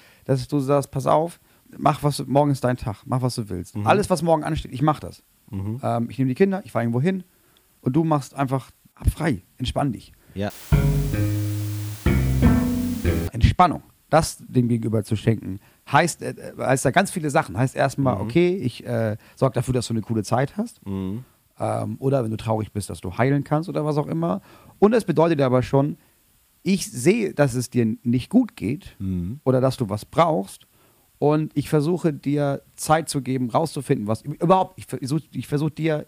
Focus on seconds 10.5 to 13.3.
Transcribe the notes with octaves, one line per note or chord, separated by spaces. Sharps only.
G1 C#3
G#2
C2 A#2
F#1 G#2 A3 B3
E2 G2